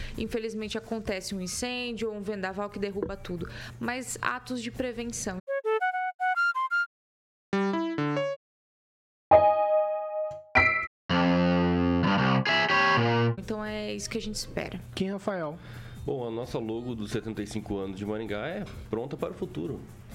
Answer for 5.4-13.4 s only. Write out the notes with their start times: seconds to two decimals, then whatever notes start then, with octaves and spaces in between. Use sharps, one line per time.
5.48 C#5
5.64 A4
5.81 F#5
5.93 F#5
6.20 F#5
6.36 F6
6.55 C6
6.71 F6
7.53 G3
7.73 E4
7.98 D3
8.16 C#5
9.31 D#5 G#5
10.55 E6 B6 C7 D7
11.10 F2
12.03 E2 G2
12.18 C2
12.47 G#4 E5
12.70 G4 C#5
12.97 A#2